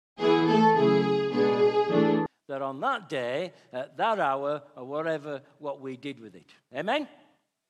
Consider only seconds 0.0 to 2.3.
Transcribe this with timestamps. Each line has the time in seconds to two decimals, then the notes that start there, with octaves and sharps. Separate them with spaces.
0.18 E3 B3 E4 G#4
0.47 A3 A4
0.74 C#3 F#3 A3 E4 G#4
1.31 B2 G#3 B3 D4 G#4
1.87 E3 A3 D4